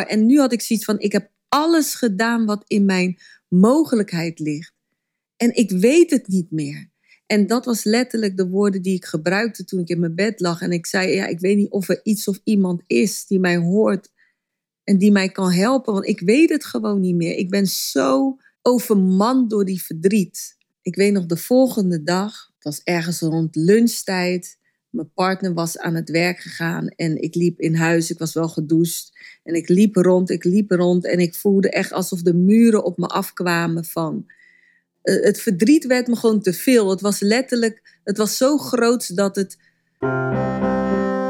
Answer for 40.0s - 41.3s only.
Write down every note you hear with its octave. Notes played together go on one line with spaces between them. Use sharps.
C3 F4
C2 C4
C2 C4
G3